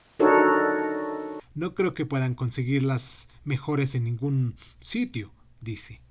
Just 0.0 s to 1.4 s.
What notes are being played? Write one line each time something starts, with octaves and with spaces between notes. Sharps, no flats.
D4 D#4 F#4 A4 A#4 C#5